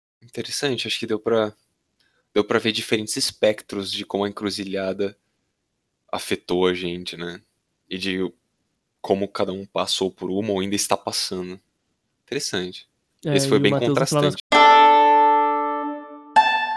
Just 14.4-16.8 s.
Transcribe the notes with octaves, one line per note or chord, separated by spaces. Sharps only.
D4 A4
A5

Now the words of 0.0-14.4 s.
Interessante, acho que deu pra, deu pra ver diferentes espectros de como a encruzilhada afetou a gente, né? E de como cada um passou por uma ou ainda está passando. Interessante. Esse foi É, e bem o Matheus, no final das contrastante.